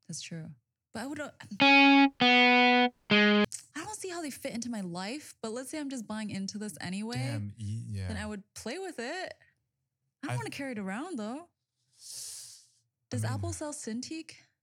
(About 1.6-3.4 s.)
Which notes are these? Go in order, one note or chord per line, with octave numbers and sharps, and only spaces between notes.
C#4
B3
G#3